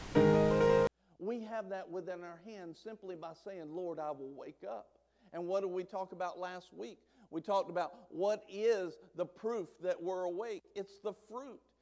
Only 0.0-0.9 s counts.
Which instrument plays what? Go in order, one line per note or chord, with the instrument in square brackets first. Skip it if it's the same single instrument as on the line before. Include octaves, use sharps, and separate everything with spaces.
[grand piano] G#2 D#3 G#3 A#4
D#5
C5
A#4
C5